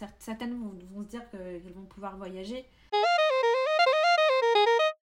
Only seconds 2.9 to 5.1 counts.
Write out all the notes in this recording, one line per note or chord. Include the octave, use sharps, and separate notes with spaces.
G#4
F5
D#5
C5
A#4
C5
D#5
F5
C5
D#5
F5
D#5
C5
A#4
G#4
A#4
D#5